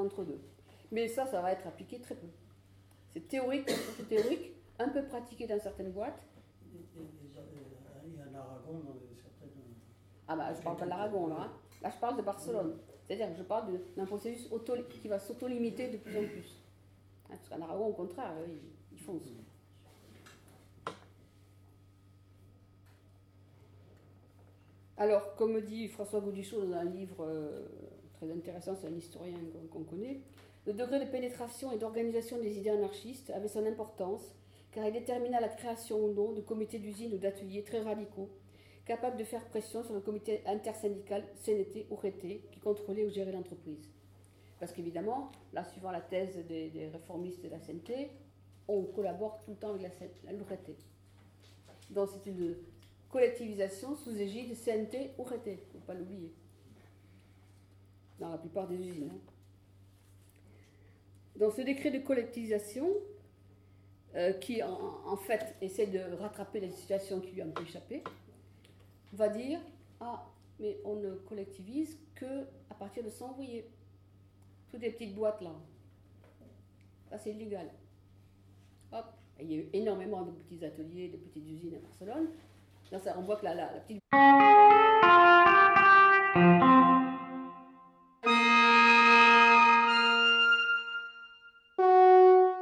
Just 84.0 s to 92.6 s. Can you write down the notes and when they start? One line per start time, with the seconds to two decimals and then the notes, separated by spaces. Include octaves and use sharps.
84.13 C#4
84.40 G#4
84.70 A4
85.03 F4
85.46 G4
85.76 G4
86.36 F3
86.62 C4
88.26 A#3 D#6
89.87 F6
91.79 F#4